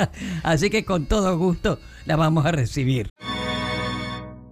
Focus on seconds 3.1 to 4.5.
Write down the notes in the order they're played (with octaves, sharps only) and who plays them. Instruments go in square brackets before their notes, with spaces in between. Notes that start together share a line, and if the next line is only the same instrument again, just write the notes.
[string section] B1 G#2 B3 D#4 C#6 A6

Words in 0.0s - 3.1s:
Así que con todo gusto la vamos a recibir.